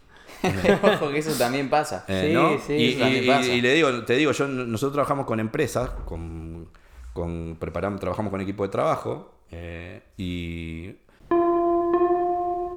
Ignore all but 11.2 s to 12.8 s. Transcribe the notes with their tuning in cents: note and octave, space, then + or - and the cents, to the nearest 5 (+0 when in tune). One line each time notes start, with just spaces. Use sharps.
F4 -30
F4 +20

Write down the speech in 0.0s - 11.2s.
Ojo que eso también pasa. Eh, Sí, ¿no? sí, y, eso también y- pasa. y le digo, te digo, yo, nosotros trabajamos con empresas, con, con preparamos, trabajamos con equipo de trabajo eh, y